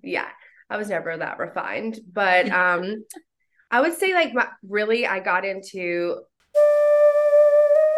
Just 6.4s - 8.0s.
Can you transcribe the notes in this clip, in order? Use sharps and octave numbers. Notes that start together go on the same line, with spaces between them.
D5
D#5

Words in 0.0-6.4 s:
Yeah. I was never that refined. But um I would say like my, really I got into